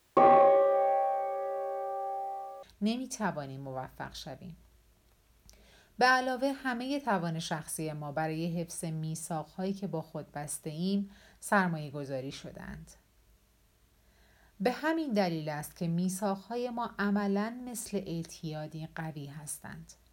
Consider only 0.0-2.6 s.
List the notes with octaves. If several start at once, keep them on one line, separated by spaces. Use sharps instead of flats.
G4 C#5 D#5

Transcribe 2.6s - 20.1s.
نمی توانیم موفق شویم. به علاوه همه توان شخصی ما برای حفظ میثاق هایی که با خود بسته ایم سرمایه گذاری شدند. به همین دلیل است که میثاق های ما عملا مثل اعتیادی قوی هستند.